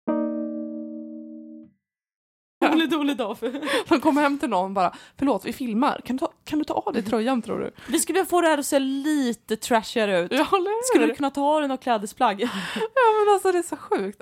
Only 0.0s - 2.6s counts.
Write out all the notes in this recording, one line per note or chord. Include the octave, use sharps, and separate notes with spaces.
A#3 D#4 D5